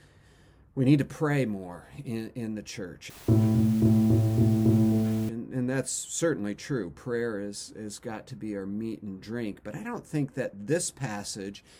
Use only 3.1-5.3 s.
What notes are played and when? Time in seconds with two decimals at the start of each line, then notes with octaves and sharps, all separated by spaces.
3.28 A2
3.55 A2
3.82 A2
4.10 A2
4.38 A2
4.66 A2
4.92 A3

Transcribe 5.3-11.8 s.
And, and that's certainly true. Prayer is, is got to be our meat and drink. But I don't think that this passage